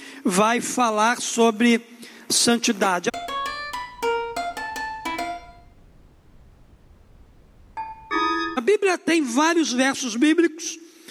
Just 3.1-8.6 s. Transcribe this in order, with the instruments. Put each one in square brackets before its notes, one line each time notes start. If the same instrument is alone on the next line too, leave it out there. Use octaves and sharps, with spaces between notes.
[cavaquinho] F5
C#5
D5
B5
A#4
F5
A5
A5
E4
F5
[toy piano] A5
[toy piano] E4 F4 G#4 [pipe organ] D#6 G#6 A6